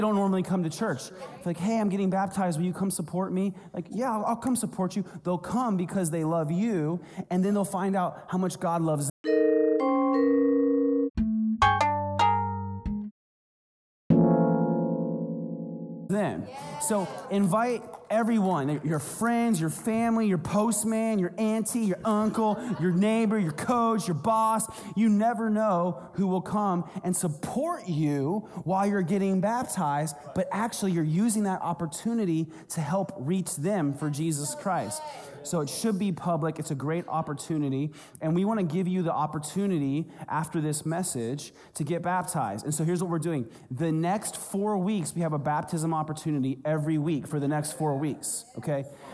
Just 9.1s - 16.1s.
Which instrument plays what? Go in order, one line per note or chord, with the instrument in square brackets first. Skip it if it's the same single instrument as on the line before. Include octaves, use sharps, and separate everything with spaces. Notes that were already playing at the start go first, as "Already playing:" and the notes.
[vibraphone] D#4 A4 A#4 D#5
C#4 C5 G5 C6 C#6
C#4 A#4 B4
[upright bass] A3
[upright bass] G2 [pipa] G#4 G5 C#6
[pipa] D4
G#4 A#4
[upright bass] G#3
[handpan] E3 F3 A3 A#3 C#4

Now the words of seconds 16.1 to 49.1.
them. So invite everyone your friends, your family, your postman, your auntie, your uncle, your neighbor, your coach, your boss. You never know who will come and support you while you're getting baptized, but actually you're using that opportunity to help reach them for Jesus Christ. So it should be public. It's a great opportunity. And we want to give you the opportunity after this message to get baptized. And so here's what we're doing. The next four weeks, we have a baptism opportunity every week for the next four weeks. Okay?